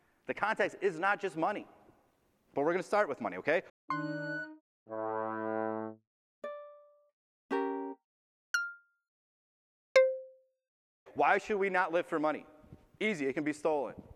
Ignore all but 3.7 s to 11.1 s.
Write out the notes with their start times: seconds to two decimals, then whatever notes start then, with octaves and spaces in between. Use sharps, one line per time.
3.90 D#3 D4 D#4 C6 F#6
4.90 A2
6.44 D5
7.51 C#4 G4 A#4
8.54 F6
9.96 C5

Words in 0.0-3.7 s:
The context is not just money. But we're going to start with money, okay?